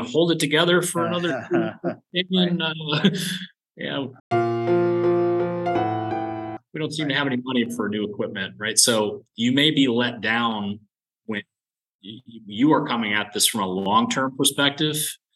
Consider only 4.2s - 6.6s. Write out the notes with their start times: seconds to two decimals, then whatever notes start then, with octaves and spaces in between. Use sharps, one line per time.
4.31 A#2 F5
4.67 F3
5.04 F3
5.40 F3
5.66 F5
5.75 A2 F#5
6.11 A2 G5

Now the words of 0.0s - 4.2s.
hold it together for another?" right. uh, yeah,